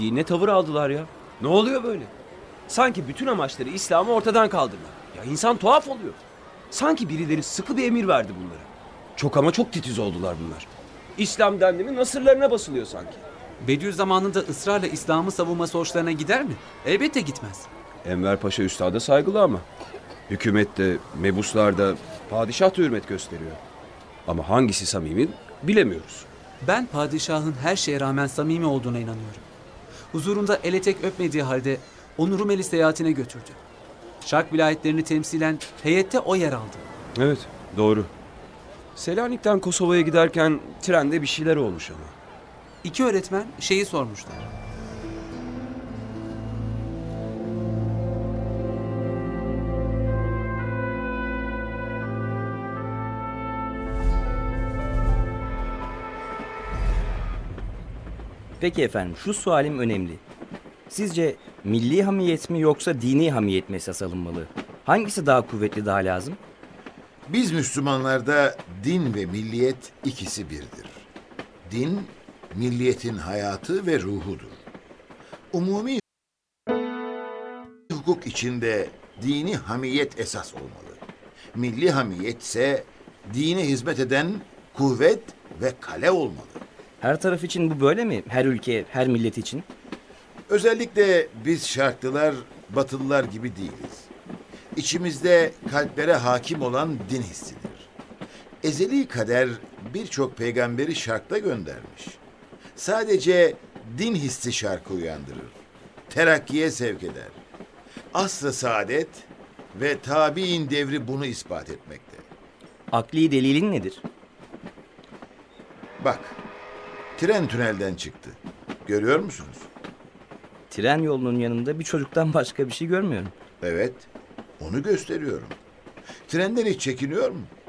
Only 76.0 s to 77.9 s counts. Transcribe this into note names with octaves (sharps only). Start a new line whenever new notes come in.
A3 B3 A4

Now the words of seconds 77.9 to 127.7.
hukuk içinde dini hamiyet esas olmalı. Milli hamiyet ise dine hizmet eden kuvvet ve kale olmalı. Her taraf için bu böyle mi? Her ülke, her millet için? Özellikle biz şarklılar Batılılar gibi değiliz. İçimizde kalplere hakim olan din hissidir. Ezeli kader birçok peygamberi şarkta göndermiş. Sadece din hissi şarkı uyandırır. Terakkiye sevk eder. Asr-ı saadet ve tabi'in devri bunu ispat etmekte. Akli delilin nedir? Bak, tren tünelden çıktı. Görüyor musunuz? Tren yolunun yanında bir çocuktan başka bir şey görmüyorum. Evet, onu gösteriyorum. Trenden hiç çekiniyor mu?